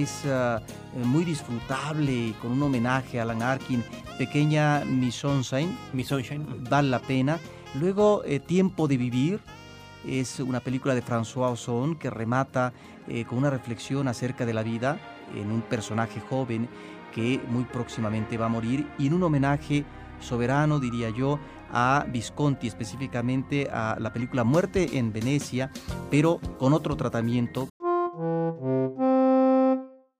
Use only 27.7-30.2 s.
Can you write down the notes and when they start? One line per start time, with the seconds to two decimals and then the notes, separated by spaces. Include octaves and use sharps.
27.83 F4
28.16 E3
28.58 C3
28.98 C4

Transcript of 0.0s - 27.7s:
es uh, muy disfrutable con un homenaje a Alan Arkin, pequeña Miss Sunshine, Miss Sunshine. vale la pena. Luego Tiempo de Vivir es una película de François Ozon que remata eh, con una reflexión acerca de la vida en un personaje joven que muy próximamente va a morir y en un homenaje soberano, diría yo, a Visconti, específicamente a la película Muerte en Venecia, pero con otro tratamiento